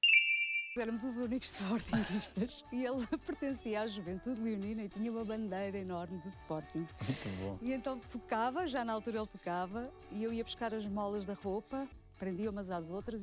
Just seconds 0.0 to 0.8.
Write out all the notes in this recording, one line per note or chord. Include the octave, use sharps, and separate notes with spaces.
F7
E7
D7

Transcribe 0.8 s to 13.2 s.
éramos os únicos sportinguistas. e ele pertencia à juventude leonina e tinha uma bandeira enorme do Sporting. Muito bom. E então tocava, já na altura ele tocava, e eu ia buscar as molas da roupa, prendia umas às outras